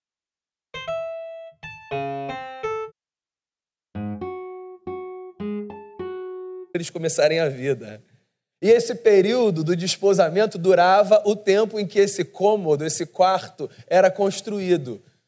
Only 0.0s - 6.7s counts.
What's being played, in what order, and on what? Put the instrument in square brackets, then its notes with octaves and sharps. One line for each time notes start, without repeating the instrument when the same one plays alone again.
[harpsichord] C5
E5
A5
C#3
C4
A4
[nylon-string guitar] G#2
F#4
F#4
G#3
A5
F#4